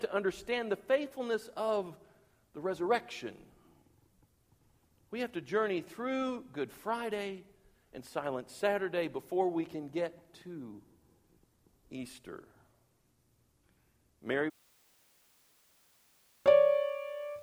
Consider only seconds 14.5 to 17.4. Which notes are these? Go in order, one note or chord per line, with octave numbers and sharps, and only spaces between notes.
C#5 D5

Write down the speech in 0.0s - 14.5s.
to understand the faithfulness of the resurrection. We have to journey through Good Friday and Silent Saturday before we can get to Easter. Mary